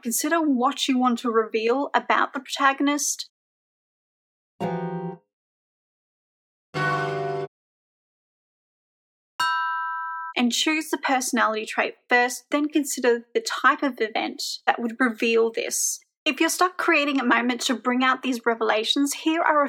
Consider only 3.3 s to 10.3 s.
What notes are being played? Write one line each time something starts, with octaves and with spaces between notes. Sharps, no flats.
E3 F3 F#4 G4 F5 A#5
G2 D3 F#4
B5 E6 G6